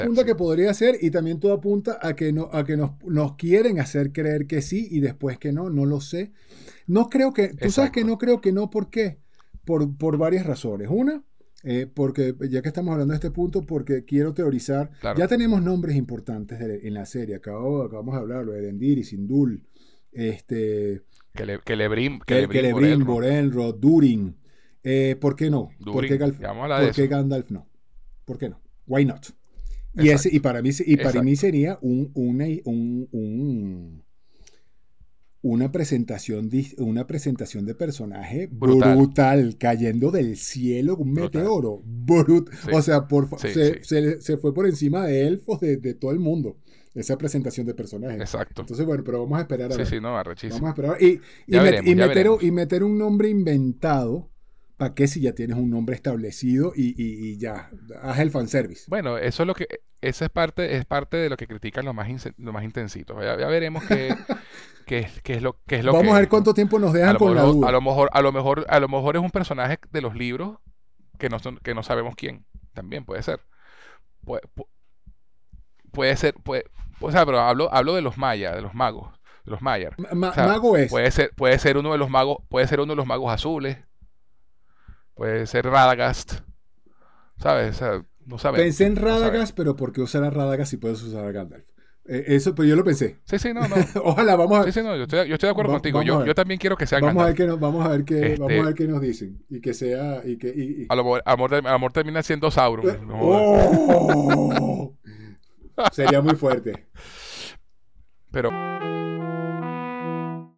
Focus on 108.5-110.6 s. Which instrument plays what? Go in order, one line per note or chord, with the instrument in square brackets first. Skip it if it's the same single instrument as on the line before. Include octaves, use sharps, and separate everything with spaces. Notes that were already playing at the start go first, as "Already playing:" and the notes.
Already playing: [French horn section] F3 [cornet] G4
[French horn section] E3 [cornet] G#4
[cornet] F4
B3
[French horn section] E3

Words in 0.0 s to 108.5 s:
apunta sí. que podría ser y también todo apunta a que, no, a que nos, nos quieren hacer creer que sí y después que no, no lo sé. No creo que, tú sabes que no creo que no, ¿por qué? Por, por varias razones. Una, eh, porque ya que estamos hablando de este punto, porque quiero teorizar, Claro. ya tenemos nombres importantes de- en la serie, Acabo, acabamos de hablarlo, de Dendiri, Sindul, este, Que le, que Lebrim, que Kel- Lebrim Celebrimbor, Borel, ¿no? Elrond, Durin. Eh, ¿Por qué no? ¿Por Durin, qué, Galf- por qué. Gandalf no? ¿Por qué no? Why not? Y, ese, y para mí, y para Exacto. mí sería un, una, un- un- una, presentación, una presentación de personaje Brutal. brutal, cayendo del cielo un Brutal. meteoro. Brut- Sí. O sea, por, Sí, se, sí. se- se fue por encima de elfos de, de todo el mundo. Esa presentación de personajes. Exacto. Entonces, bueno, pero vamos a esperar a Sí, ver. sí, no, arrechísimo. Vamos a esperar. Y, y, Ya met- veremos, y ya meter, y meter un nombre inventado. ¿Para qué si ya tienes un nombre establecido y, y- y ya? Haz el fanservice. Bueno, eso es lo que, eso es parte, es parte de lo que critican los más, inse- los más intensitos. Ya, ya veremos qué, qué, qué es lo, qué es lo Vamos que a ver cuánto tiempo nos ¿no? dejan con la duda. a lo mejor, a lo mejor, a lo mejor es un personaje de los libros que no son, que no sabemos quién. También puede ser. Pu- puede ser, puede, o sea, pero hablo, hablo de los mayas, de los magos, de los mayas. Ma- ma- O sea, mago es. Puede ser, puede ser uno de los magos, puede ser uno de los magos azules. Puede ser Radagast. ¿Sabes? O sea, no sabemos. Pensé en Radagast, pero ¿por qué usar a Radagast si puedes usar a Gandalf? Eh, eso, pero yo lo pensé. Sí, sí, no, no. Ojalá, vamos a Sí, sí, no, yo estoy, yo estoy de acuerdo Va- contigo. Yo, también quiero que sea Vamos a ver nos, vamos a ver qué, Este- vamos a ver qué nos dicen. Y que sea. Y que, y- y- A lo mejor, amor, amor termina siendo Sauron. No jodas. ¡Oh! Sería muy fuerte. Pero